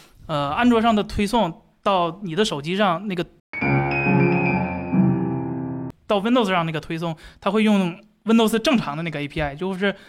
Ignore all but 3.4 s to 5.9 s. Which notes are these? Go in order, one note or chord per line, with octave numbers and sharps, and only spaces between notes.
C#7
C#2 D7
D#7
C#3 F3
D7
D#7
F2 D7
C3 E3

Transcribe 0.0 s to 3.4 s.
呃，安卓上的推送到你的手机上那个